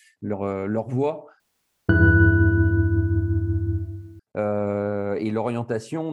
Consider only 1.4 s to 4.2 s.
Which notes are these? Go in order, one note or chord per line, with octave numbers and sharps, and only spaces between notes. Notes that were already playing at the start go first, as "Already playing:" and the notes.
E2 G2 E4 F#6